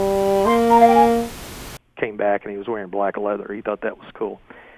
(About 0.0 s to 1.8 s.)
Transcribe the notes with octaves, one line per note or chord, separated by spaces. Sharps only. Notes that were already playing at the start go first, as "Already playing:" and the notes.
Already playing: G3
A#3 C6
A#5
F5
G5
G#5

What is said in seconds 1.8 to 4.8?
came back and he was wearing black leather. He thought that was cool.